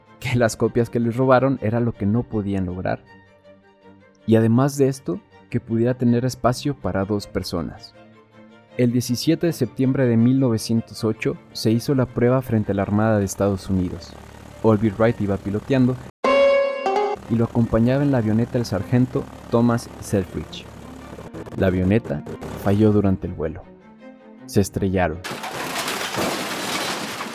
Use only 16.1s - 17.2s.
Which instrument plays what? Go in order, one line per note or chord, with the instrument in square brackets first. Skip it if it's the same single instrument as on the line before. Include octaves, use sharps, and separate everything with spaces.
[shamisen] C4 C5 [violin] C#5
[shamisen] G4
G#4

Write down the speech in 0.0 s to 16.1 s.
que las copias que les robaron era lo que no podían lograr. Y además de esto, que pudiera tener espacio para dos personas. El 17 de septiembre de 1908 se hizo la prueba frente a la Armada de Estados Unidos. Orville Wright iba piloteando